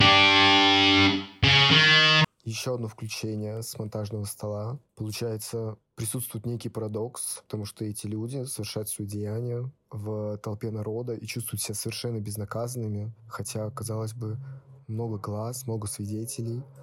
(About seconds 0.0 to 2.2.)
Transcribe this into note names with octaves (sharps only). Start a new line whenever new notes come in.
D4 G4
C#3
D#3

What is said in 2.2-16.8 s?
Еще одно включение с монтажного стола. Получается, присутствует некий парадокс, потому что эти люди совершают свои деяния в толпе народа и чувствуют себя совершенно безнаказанными, хотя, казалось бы, много глаз, много свидетелей.